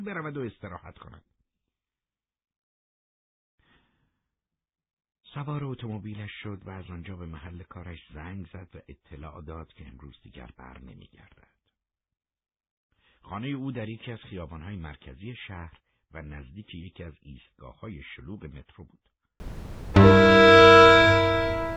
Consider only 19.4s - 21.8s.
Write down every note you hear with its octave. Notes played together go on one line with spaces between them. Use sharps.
G2 E4 A#4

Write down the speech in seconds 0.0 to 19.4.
برود و استراحت کند سوار اتومبیلش شد و از آنجا به محل کارش زنگ زد و اطلاع داد که امروز دیگر بر نمیگردد. خانه او در یکی از خیابانهای مرکزی شهر و نزدیک یکی از ایستگاه های شلوغ مترو بود.